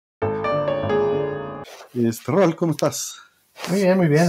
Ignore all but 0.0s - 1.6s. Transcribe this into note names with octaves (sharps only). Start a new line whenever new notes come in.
G#1 A4
D5
D3
C#5
G#1
G#4
D3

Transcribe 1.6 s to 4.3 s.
Este, Rol, ¿cómo estás? Muy bien, muy bien.